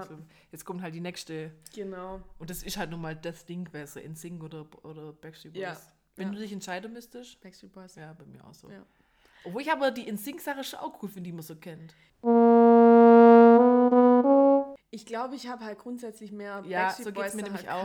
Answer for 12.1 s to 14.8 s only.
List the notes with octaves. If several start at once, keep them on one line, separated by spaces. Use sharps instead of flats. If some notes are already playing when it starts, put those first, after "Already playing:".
A#3
B3
B3
C#4